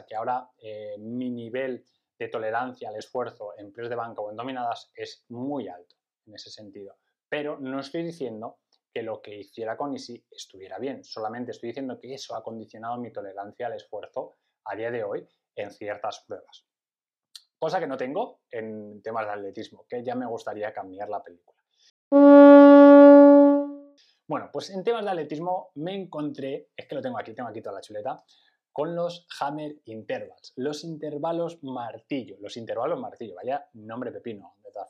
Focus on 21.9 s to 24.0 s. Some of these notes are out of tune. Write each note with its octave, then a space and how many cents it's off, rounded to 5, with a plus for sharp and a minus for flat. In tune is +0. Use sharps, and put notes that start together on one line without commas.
C#4 +45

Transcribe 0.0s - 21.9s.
Que ahora eh, mi nivel de tolerancia al esfuerzo en press de banca o en dominadas es muy alto en ese sentido. Pero no estoy diciendo que lo que hiciera con Easy estuviera bien. Solamente estoy diciendo que eso ha condicionado mi tolerancia al esfuerzo a día de hoy en ciertas pruebas. Cosa que no tengo en temas de atletismo, que ya me gustaría cambiar la película.